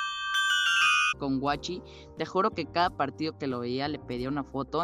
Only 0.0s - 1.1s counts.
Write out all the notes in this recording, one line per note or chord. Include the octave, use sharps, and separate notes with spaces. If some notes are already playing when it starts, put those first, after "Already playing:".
Already playing: D6 G6 G7
G6 G7
F#6 F#7
F6 F7
E7
D#6 G6 D#7